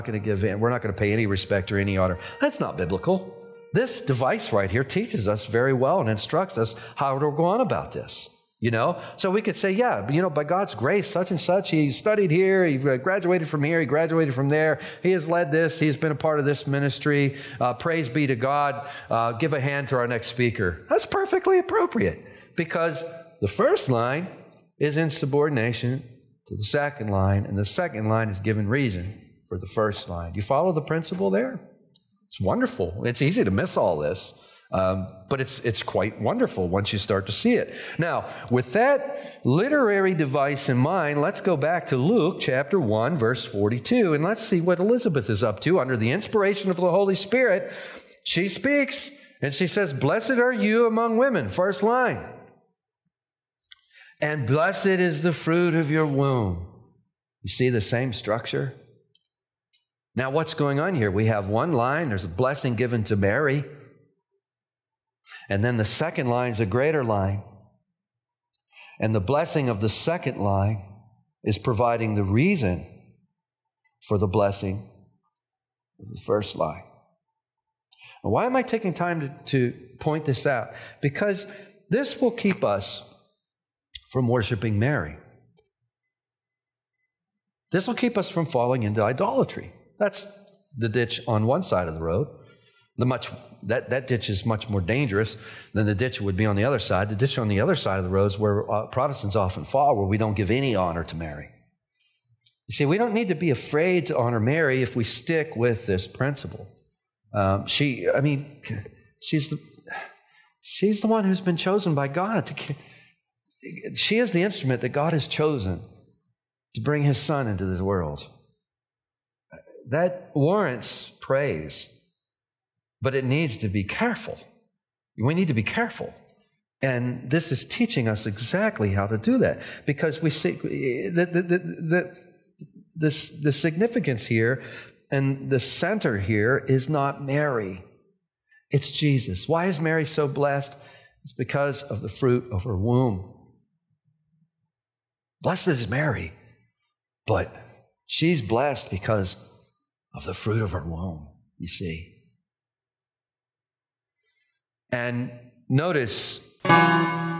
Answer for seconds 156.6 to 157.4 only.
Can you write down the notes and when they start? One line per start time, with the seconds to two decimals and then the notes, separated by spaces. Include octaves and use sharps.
156.65 F#3
156.69 E3
156.74 F4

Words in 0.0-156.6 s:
going to give in. We're not going to pay any respect or any honor. That's not biblical. This device right here teaches us very well and instructs us how to go on about this. You know, so we could say, yeah, you know, by God's grace, such and such, he studied here, he graduated from here, he graduated from there, he has led this, he's been a part of this ministry. Uh, praise be to God. Uh, give a hand to our next speaker. That's perfectly appropriate because the first line is in subordination to the second line, and the second line is given reason for the first line. You follow the principle there? It's wonderful. It's easy to miss all this. Um, but it's, it's quite wonderful once you start to see it. Now, with that literary device in mind, let's go back to Luke chapter 1, verse 42, and let's see what Elizabeth is up to under the inspiration of the Holy Spirit. She speaks and she says, Blessed are you among women. First line. And blessed is the fruit of your womb. You see the same structure? Now, what's going on here? We have one line, there's a blessing given to Mary. And then the second line is a greater line. And the blessing of the second line is providing the reason for the blessing of the first line. why am I taking time to, to point this out? Because this will keep us from worshiping Mary. This will keep us from falling into idolatry. That's the ditch on one side of the road. The much that, that ditch is much more dangerous than the ditch would be on the other side. The ditch on the other side of the road is where uh, Protestants often fall, where we don't give any honor to Mary. You see, we don't need to be afraid to honor Mary if we stick with this principle. Um, she, I mean, she's the she's the one who's been chosen by God to. She is the instrument that God has chosen to bring His Son into this world. That warrants praise. But it needs to be careful. We need to be careful. And this is teaching us exactly how to do that because we see the, the, the, the, the, the significance here and the center here is not Mary, it's Jesus. Why is Mary so blessed? It's because of the fruit of her womb. Blessed is Mary, but she's blessed because of the fruit of her womb, you see. And notice